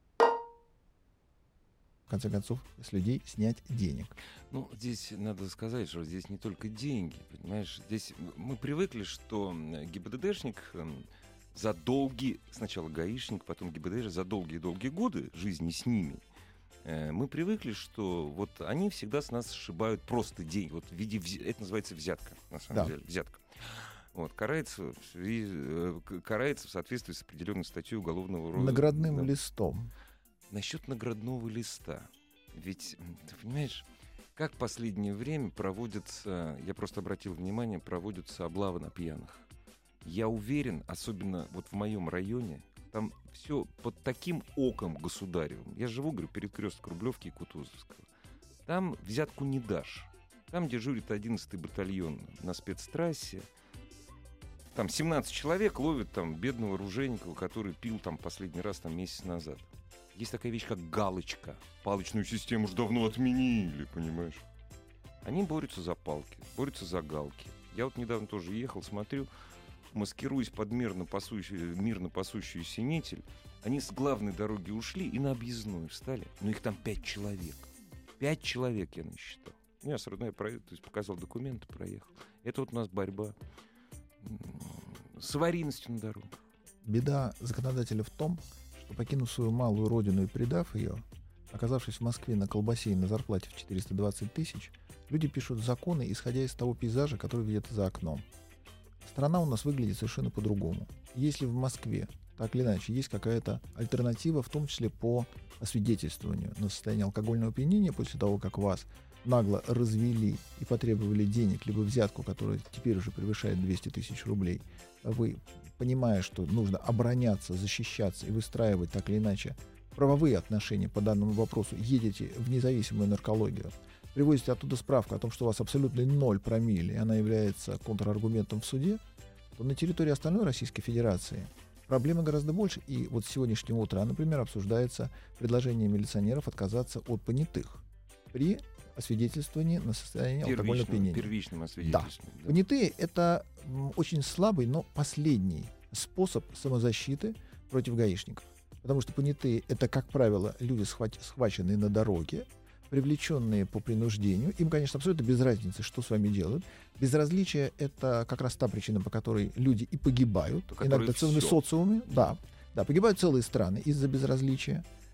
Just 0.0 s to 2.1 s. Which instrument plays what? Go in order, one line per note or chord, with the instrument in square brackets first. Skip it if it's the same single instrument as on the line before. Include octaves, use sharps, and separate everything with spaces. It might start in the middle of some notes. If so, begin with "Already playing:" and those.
[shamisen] A#4 A#5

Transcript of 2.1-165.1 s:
конце концов, с людей снять денег. Ну, здесь надо сказать, что здесь не только деньги, понимаешь? Здесь мы привыкли, что ГИБДДшник эм, за долгие, сначала гаишник, потом ГИБДД, за долгие-долгие годы жизни с ними, э, мы привыкли, что вот они всегда с нас сшибают просто деньги. Вот в виде, это называется взятка, на самом да. деле, взятка вот, карается, в связи, э, карается в соответствии с определенной статьей уголовного рода. Наградным да. листом. Насчет наградного листа. Ведь, ты понимаешь, как в последнее время проводятся, я просто обратил внимание, проводятся облавы на пьяных. Я уверен, особенно вот в моем районе, там все под таким оком государевым. Я живу, говорю, перед кресток Рублевки и Кутузовского. Там взятку не дашь. Там дежурит 11-й батальон на спецтрассе там 17 человек ловят там бедного Ружейникова, который пил там последний раз там месяц назад. Есть такая вещь, как галочка. Палочную систему уже давно отменили, понимаешь? Они борются за палки, борются за галки. Я вот недавно тоже ехал, смотрю, маскируясь под мирно пасущую, мирно пасущую нитель, они с главной дороги ушли и на объездную встали. Но их там пять человек. Пять человек я насчитал. Не, срывная проверка, то есть показал документы, проехал. Это вот у нас борьба с аварийностью на дорогах. Беда законодателя в том, что покинув свою малую родину и предав ее, оказавшись в Москве на колбасе и на зарплате в 420 тысяч, люди пишут законы, исходя из того пейзажа, который видят за окном. Страна у нас выглядит совершенно по-другому. Если в Москве так или иначе есть какая-то альтернатива, в том числе по освидетельствованию на состояние алкогольного опьянения после того, как вас нагло развели и потребовали денег, либо взятку, которая теперь уже превышает 200 тысяч рублей, вы, понимая, что нужно обороняться, защищаться и выстраивать так или иначе правовые отношения по данному вопросу, едете в независимую наркологию, привозите оттуда справку о том, что у вас абсолютный ноль промилле, и она является контраргументом в суде, то на территории остальной Российской Федерации проблемы гораздо больше. И вот с сегодняшнего утра, например, обсуждается предложение милиционеров отказаться от понятых при освидетельствовании на состояние алкогольного опьянения. Первичном освидетельствовании. Да. Да. Понятые— это очень слабый, но последний способ самозащиты против гаишников. Потому что понятые— это, как правило, люди, схват... схваченные на дороге, привлеченные по принуждению. Им, конечно, абсолютно без разницы, что с вами делают. Безразличие— это как раз та причина, по которой люди и погибают. Иногда целыми все. социумами. Да, да, погибают целые страны из-за безразличия